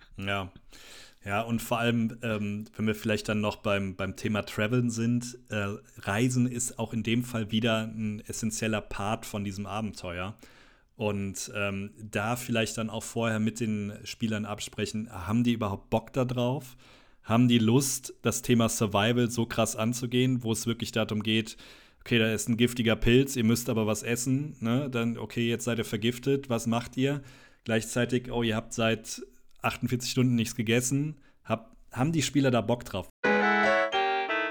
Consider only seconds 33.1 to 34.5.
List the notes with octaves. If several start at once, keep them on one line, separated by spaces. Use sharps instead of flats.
E2 F#3 G#3 B4
E4 A4 F#5
C#5 E5
A#3 C#4 G4 G7
D#3 A3 E4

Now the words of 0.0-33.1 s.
Ja. Ja, und vor allem, ähm, wenn wir vielleicht dann noch beim, beim Thema Traveln sind, äh, Reisen ist auch in dem Fall wieder ein essentieller Part von diesem Abenteuer. Und ähm, da vielleicht dann auch vorher mit den Spielern absprechen, haben die überhaupt Bock da drauf? Haben die Lust, das Thema Survival so krass anzugehen, wo es wirklich darum geht, okay, da ist ein giftiger Pilz, ihr müsst aber was essen, ne? Dann, okay, jetzt seid ihr vergiftet, was macht ihr? Gleichzeitig, oh, ihr habt seit 48 Stunden nichts gegessen, hab, haben die Spieler da Bock drauf?